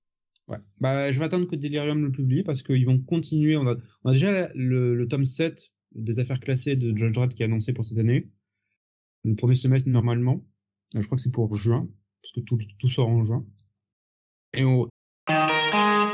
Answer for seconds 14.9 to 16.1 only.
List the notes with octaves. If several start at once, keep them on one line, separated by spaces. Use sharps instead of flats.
D#3
A#4
G#3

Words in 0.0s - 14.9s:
Ouais. Bah, je vais attendre que Delirium le publie parce qu'ils vont continuer. On a, déjà le, tome 7 des affaires classées de Judge Dredd qui est annoncé pour cette année. Le premier semestre normalement. Euh, Je crois que c'est pour juin parce que tout, sort en juin. Et